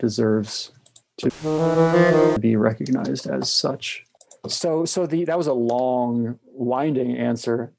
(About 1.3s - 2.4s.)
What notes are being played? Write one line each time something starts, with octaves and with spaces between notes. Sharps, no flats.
D#3
E3
E3
F3
D#3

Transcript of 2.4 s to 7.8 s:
be recognized as such. So, so the that was a long, winding answer